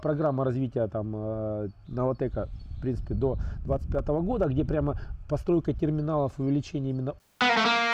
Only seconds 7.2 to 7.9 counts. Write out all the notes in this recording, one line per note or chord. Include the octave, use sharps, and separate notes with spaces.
B3
A#3
A3
A#3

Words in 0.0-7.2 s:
программа развития там э, Новотека, в принципе, до 2025 года, где прямо постройка терминалов, увеличение именно